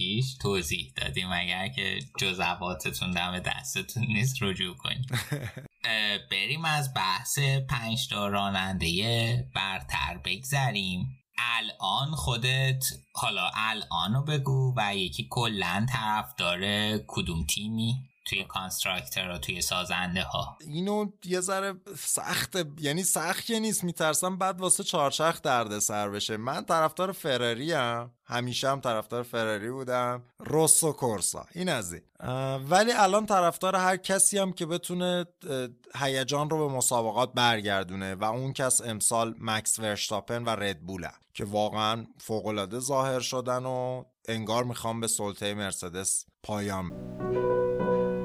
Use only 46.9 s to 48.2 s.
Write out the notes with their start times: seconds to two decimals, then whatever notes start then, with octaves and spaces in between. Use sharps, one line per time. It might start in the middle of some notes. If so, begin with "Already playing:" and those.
Already playing: B2 F#3 D4
47.20 B2 F#3 F#4
47.35 B4
47.50 B4
47.79 B2 F#3 B4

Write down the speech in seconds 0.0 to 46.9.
پیش توضیح دادیم. اگر که جزواتتون دم دستتون نیست رجوع کنیم بریم از بحث پنج تا راننده برتر بگذریم. الان خودت حالا الان رو بگو و یکی کلا طرف داره کدوم تیمی؟ توی کانستراکتر و توی سازنده ها. اینو یه ذره سخته یعنی سخت که نیست میترسم بعد واسه چارچرخ درد سر بشه. من طرفدار فراری هم همیشه هم طرفدار فراری بودم. روسو کورسا این از این. ولی الان طرفدار هر کسی هم که بتونه هیجان رو به مسابقات برگردونه و اون کس امسال مکس ورشتاپن و ردبوله که واقعا فوقالعاده ظاهر شدن و انگار می‌خوام به سلطه مرسدس پایان